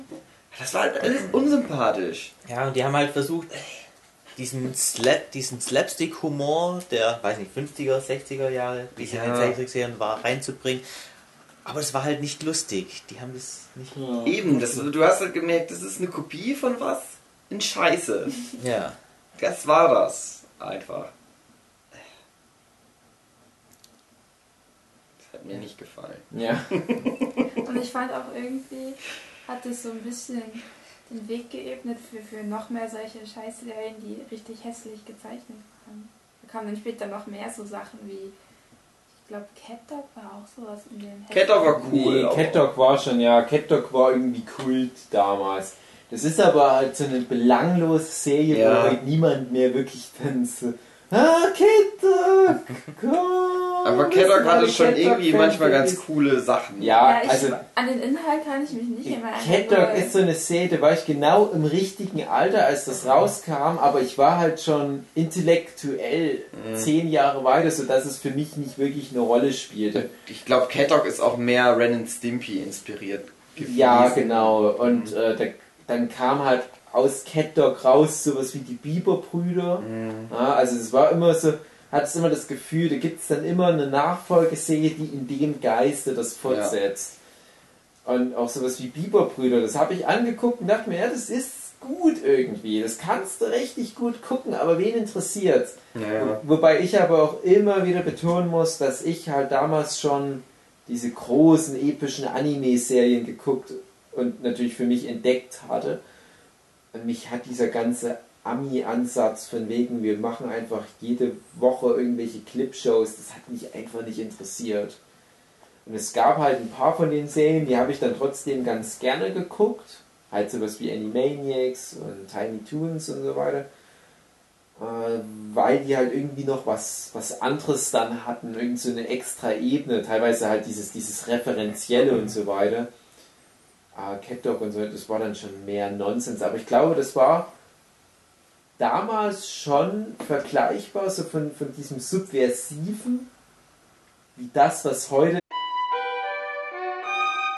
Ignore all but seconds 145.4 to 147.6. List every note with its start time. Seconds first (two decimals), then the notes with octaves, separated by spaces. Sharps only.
145.52 B5
145.92 B4 G5
146.26 D5
146.74 F#4
147.05 G5 D#6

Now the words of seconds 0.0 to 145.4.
Das war halt alles unsympathisch. Ja, und die haben halt versucht, diesen, Slap, diesen Slapstick-Humor der, weiß nicht, 50er, 60er Jahre, wie es in den Ja. Zeichentrickserien war, reinzubringen. Aber es war halt nicht lustig. Die haben das nicht. Eben, das, du hast halt gemerkt, das ist eine Kopie von was? In Scheiße. Ja. Das war das. Einfach. Das hat mir nicht gefallen. Ja. Und ich fand auch irgendwie, hat es so ein bisschen den Weg geebnet für, für noch mehr solche Scheißserien, die richtig hässlich gezeichnet waren. Da kamen dann später noch mehr so Sachen wie, ich glaube, Cat Dog war auch sowas in den Cat Dog war Nee, cool. aber- Cat Dog war schon, ja, Cat Dog war irgendwie Kult damals. Das ist aber halt so eine belanglose Serie, Ja. wo halt niemand mehr wirklich dann so, ah, Dog, komm. Aber sind hatte schon Dog irgendwie manchmal ganz coole Sachen. Ja, Ja, ich, also an den Inhalt kann ich mich nicht immer Cat Dog ist so eine Serie, da war ich genau im richtigen Alter, als das rauskam, aber ich war halt schon intellektuell Mhm. zehn Jahre weiter, sodass es für mich nicht wirklich eine Rolle spielte. Ich glaube, Dog ist auch mehr Ren and Stimpy inspiriert gewesen. Ja, genau. Und äh, da, dann kam halt aus Cat Dog raus sowas wie die Bieber-Brüder. Mhm. Ja, also es war immer so, hat es immer das Gefühl, da gibt es dann immer eine Nachfolgeserie, die in dem Geiste das fortsetzt. Und auch sowas wie Bieber-Brüder, das habe ich angeguckt und dachte mir, ja, das ist gut irgendwie. Das kannst du richtig gut gucken, aber wen interessiert Ja, ja. Wobei ich aber auch immer wieder betonen muss, dass ich halt damals schon diese großen epischen Anime-Serien geguckt und natürlich für mich entdeckt hatte. Und mich hat dieser ganze Ami-Ansatz von wegen, wir machen einfach jede Woche irgendwelche Clipshows, das hat mich einfach nicht interessiert. Und es gab halt ein paar von den Serien, die habe ich dann trotzdem ganz gerne geguckt. Halt sowas wie Animaniacs und Tiny Toons und so weiter äh, weil die halt irgendwie noch was, was anderes dann hatten, irgend so eine extra Ebene, teilweise halt dieses, dieses Referenzielle und so weiter. Äh, Cat Dog und so, das war dann schon mehr Nonsens, aber ich glaube, das war damals schon vergleichbar, so von, von diesem Subversiven, wie das, was heute